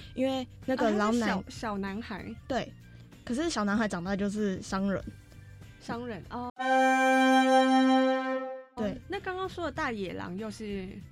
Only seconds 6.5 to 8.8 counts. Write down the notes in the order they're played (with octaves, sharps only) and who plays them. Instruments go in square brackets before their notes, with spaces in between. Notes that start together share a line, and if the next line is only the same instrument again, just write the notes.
[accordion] C4 [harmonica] G5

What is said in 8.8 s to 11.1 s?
对，那刚刚说的大野狼又是